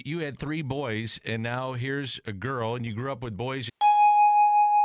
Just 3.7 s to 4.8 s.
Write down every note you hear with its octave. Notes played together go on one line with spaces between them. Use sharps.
G#5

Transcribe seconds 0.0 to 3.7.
You had three boys, and now here's a girl, and you grew up with boys